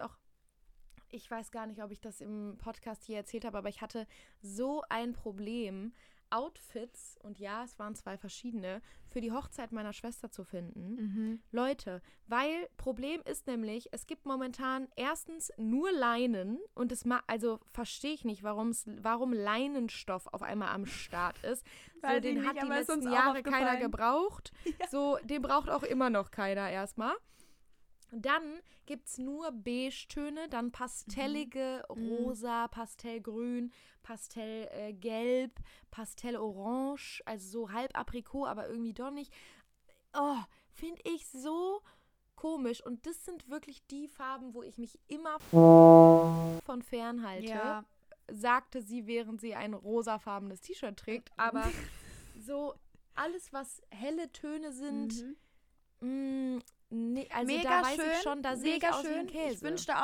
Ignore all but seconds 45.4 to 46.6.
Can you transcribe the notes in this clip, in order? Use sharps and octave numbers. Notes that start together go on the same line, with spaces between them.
E3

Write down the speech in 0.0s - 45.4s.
auch ich weiß gar nicht, ob ich das im Podcast hier erzählt habe, aber ich hatte so ein Problem, Outfits, und ja, es waren zwei verschiedene, für die Hochzeit meiner Schwester zu finden. Leute, weil Problem ist nämlich, es gibt momentan erstens nur Leinen und es ma also verstehe ich nicht, warum's, warum Leinenstoff auf einmal am Start ist. Weiß so, den nicht, hat die letzten Jahre keiner gebraucht. So, den braucht auch immer noch keiner erstmal. Dann gibt es nur Beige-Töne, dann pastellige rosa, pastellgrün, pastellgelb, pastellorange, also so halb Aprikot, aber irgendwie doch nicht. Oh, finde ich so komisch. Und das sind wirklich die Farben, wo ich mich immer